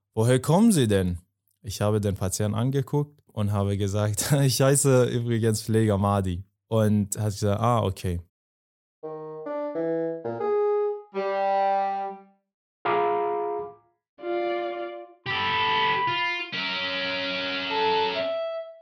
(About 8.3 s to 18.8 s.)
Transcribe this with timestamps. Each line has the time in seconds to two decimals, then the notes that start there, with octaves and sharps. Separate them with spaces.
9.03 D#3
9.46 D4
9.75 E3
10.24 A#2
10.40 G#4
11.15 G3
12.85 F4 G#4 F5 A#5 B5 D6
14.22 F4 D5
15.26 G4 A4 B5
16.07 F4
16.53 C#4 A#4
17.70 A4
18.16 E5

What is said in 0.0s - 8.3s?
woher kommen Sie denn? Ich habe den Patienten angeguckt und habe gesagt, ich heiße übrigens Pfleger Madi. Und hat gesagt, ah, okay.